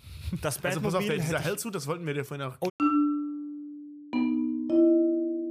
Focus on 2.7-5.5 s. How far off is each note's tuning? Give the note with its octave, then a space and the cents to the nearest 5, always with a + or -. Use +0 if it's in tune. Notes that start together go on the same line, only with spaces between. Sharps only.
D4 +0 E6 +30
B3 +0 D#4 +0
E4 +25 D#5 +0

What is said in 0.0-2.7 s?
Das Also pass auf, der, Batmobil dieser Hellsuit, das wollten wir dir vorhin auch Oh,